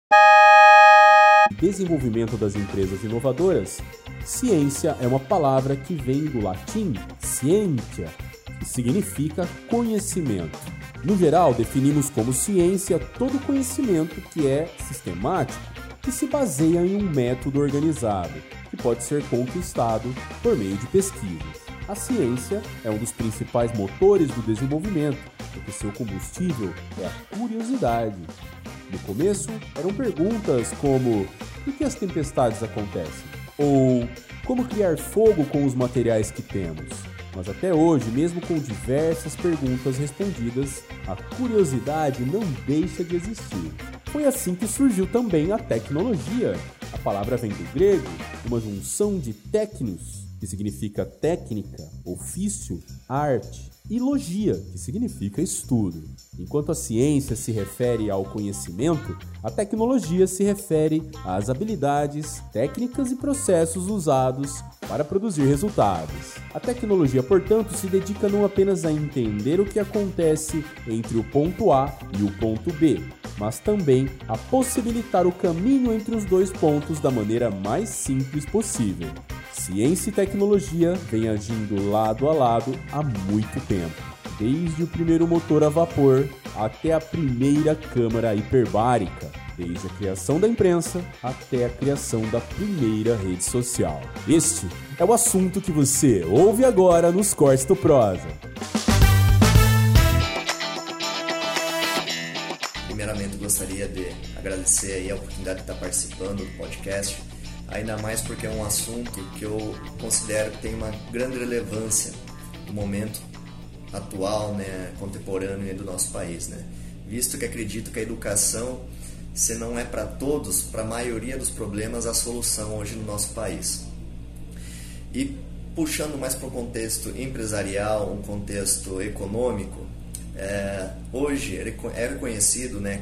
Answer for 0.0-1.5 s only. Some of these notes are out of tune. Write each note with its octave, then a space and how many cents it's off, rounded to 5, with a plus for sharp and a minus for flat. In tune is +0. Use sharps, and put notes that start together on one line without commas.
D#5 +0 G#5 +0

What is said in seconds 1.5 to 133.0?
Desenvolvimento das Empresas Inovadoras, ciência é uma palavra que vem do latim scientia, que significa conhecimento. No geral, definimos como ciência todo conhecimento que é sistemático, que se baseia em um método organizado, que pode ser conquistado por meio de pesquisas. A ciência é um dos principais motores do desenvolvimento porque seu combustível é a curiosidade. No começo, eram perguntas como: por que as tempestades acontecem? Ou como criar fogo com os materiais que temos? Mas até hoje, mesmo com diversas perguntas respondidas, a curiosidade não deixa de existir. Foi assim que surgiu também a tecnologia. A palavra vem do grego, uma junção de técnicos, que significa técnica, ofício, arte, e logia, que significa estudo. Enquanto a ciência se refere ao conhecimento, a tecnologia se refere às habilidades, técnicas e processos usados para produzir resultados. A tecnologia, portanto, se dedica não apenas a entender o que acontece entre o ponto A e o ponto B, mas também a possibilitar o caminho entre os dois pontos da maneira mais simples possível. Ciência e tecnologia vêm agindo lado a lado há muito tempo, desde o primeiro motor a vapor até a primeira câmara hiperbárica, desde a criação da imprensa até a criação da primeira rede social. Este é o assunto que você ouve agora nos Cortes do Prosa. Primeiramente, gostaria de agradecer a oportunidade de estar participando do podcast ainda mais porque é um assunto que eu considero que tem uma grande relevância no momento atual, né, contemporâneo do nosso país, né? Visto que acredito que a educação, se não é para todos, para a maioria dos problemas, a solução hoje no nosso país. E puxando mais para o contexto empresarial, um contexto econômico, é, hoje é reconhecido né,